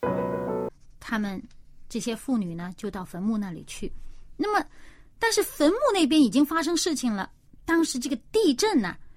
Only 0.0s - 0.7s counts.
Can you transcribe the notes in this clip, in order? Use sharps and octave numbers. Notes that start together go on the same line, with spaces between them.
C#2 B2 F#3 B4
B4
B4
B2 F#3 A4